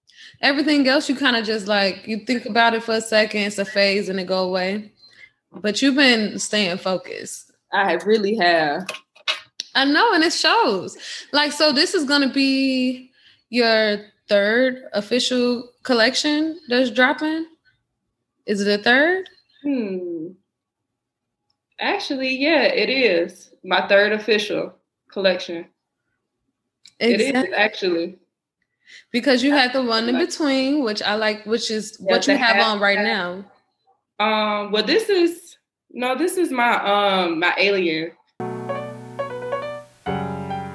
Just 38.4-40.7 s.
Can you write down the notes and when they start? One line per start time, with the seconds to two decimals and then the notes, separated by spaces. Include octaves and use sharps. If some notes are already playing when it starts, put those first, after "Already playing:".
Already playing: B2 F#3 A3
38.69 C#5
38.75 D5
39.19 C#5
39.30 B4
39.42 B4
39.52 C#5
39.62 D5
40.06 F#2 C#3 G3 F#5
40.50 G5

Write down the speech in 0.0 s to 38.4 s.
Everything else, you kind of just like you think about it for a second, it's a phase, and it go away. But you've been staying focused. I really have. I know, and it shows. Like, so this is gonna be your third official collection that's dropping. Is it a third? Hmm. Actually, yeah, it is my third official collection. Exactly. It is actually because you had the one in between, which I like, which is yeah, what you have on right now. Um, well, this is no, this is my um my alien